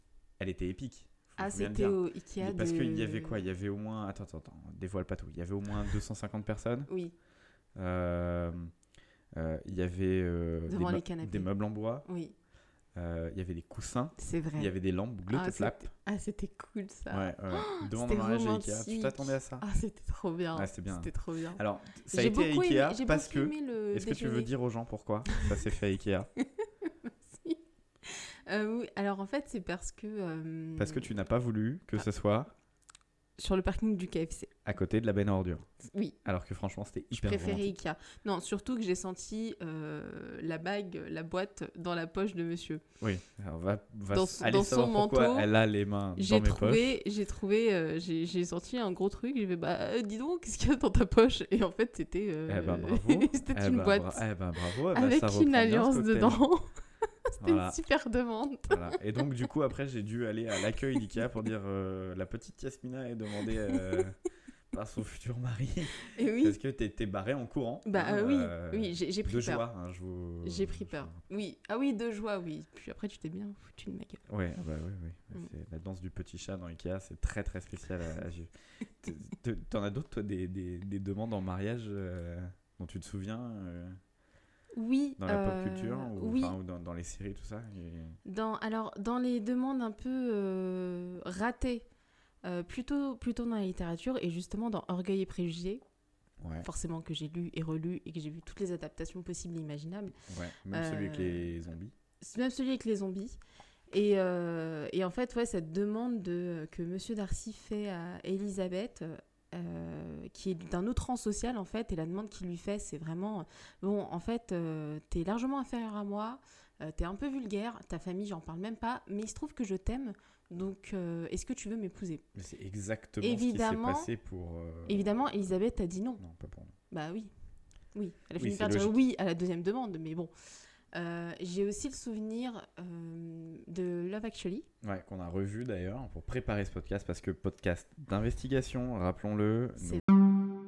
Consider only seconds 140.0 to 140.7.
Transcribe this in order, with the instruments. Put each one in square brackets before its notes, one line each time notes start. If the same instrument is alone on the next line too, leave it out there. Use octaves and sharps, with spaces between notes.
[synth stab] G3